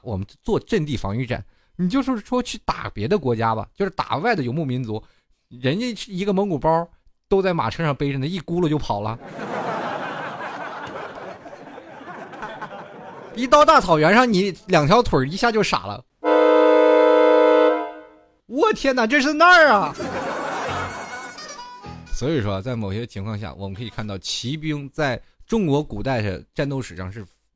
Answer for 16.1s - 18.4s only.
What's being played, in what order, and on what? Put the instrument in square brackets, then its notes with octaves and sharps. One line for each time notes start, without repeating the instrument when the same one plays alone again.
[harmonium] D#4 A4 B4 C5 F5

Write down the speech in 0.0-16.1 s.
我们做阵地防御战。你就是说去打别的国家吧，就是打外的游牧民族，人家一个蒙古包都在马车上背着呢，一咕噜就跑了。一到大草原上，你两条腿一下就傻了。